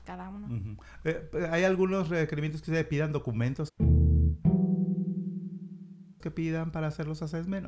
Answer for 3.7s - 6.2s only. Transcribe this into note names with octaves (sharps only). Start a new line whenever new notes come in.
D#2 B2 E3 A3
E3 F#3 G3